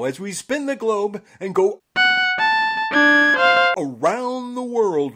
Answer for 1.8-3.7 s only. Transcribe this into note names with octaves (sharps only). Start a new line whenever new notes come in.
F#5
A5
D4 G#6
C5 F5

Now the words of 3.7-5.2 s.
around the world